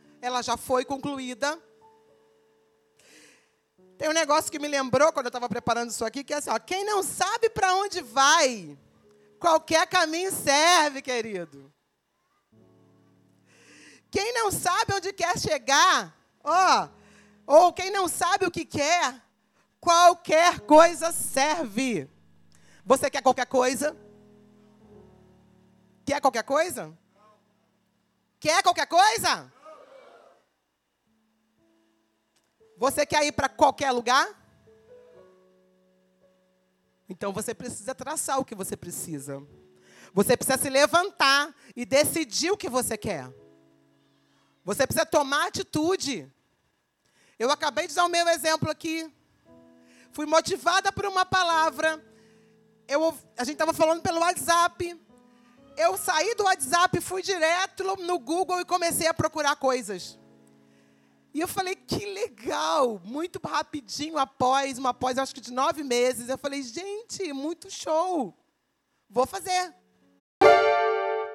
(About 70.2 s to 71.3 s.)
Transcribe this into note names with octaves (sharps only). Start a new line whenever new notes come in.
G4 A4 D5 F5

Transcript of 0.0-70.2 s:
ela já foi concluída? Tem um negócio que me lembrou quando eu estava preparando isso aqui, que é assim, ó, quem não sabe para onde vai, qualquer caminho serve, querido. Quem não sabe onde quer chegar, ó, ou quem não sabe o que quer, qualquer coisa serve. Você quer qualquer coisa? Quer qualquer coisa? Quer qualquer coisa? Você quer ir para qualquer lugar? Então você precisa traçar o que você precisa. Você precisa se levantar e decidir o que você quer. Você precisa tomar atitude. Eu acabei de dar o meu exemplo aqui. Fui motivada por uma palavra. Eu, a gente estava falando pelo WhatsApp. Eu saí do WhatsApp, fui direto no Google e comecei a procurar coisas. E eu falei, que legal! Muito rapidinho após, uma após, acho que de nove meses, eu falei, gente, muito show! Vou fazer.